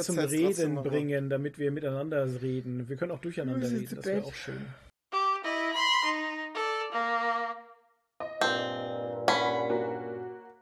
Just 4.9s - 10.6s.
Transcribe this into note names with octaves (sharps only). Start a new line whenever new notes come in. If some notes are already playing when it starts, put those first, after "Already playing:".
G4
E4 D#5
B5 C6
D#4
A4 D5
A#3
D#5
G2 A#2 C4
C#4 F#5 B5 B6
A#3 F#4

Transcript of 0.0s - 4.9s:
zum Reden bringen, damit wir miteinander reden. Wir können auch durcheinander Wir reden, das wäre auch schön.